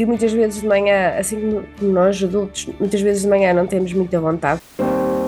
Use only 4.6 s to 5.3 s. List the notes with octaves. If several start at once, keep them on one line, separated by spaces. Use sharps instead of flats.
D#2 D#3 G3 C4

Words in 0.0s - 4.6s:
muitas vezes de manhã, assim como nós adultos, muitas vezes de manhã não temos muita vontade